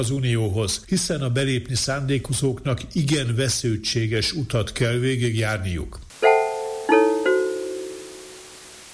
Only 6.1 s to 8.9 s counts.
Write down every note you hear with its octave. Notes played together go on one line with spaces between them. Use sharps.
A4 C5 E5 F#5 G5 A5
D#4 E4 A4 C#5
F#4 C5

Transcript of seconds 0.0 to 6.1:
az Unióhoz, hiszen a belépni szándékozóknak igen vesződtséges utat kell végigjárniuk.